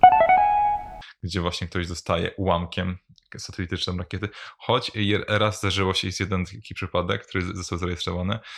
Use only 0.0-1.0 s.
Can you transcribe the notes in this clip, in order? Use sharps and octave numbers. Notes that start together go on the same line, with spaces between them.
F#5
A5
E5
F#5
G#5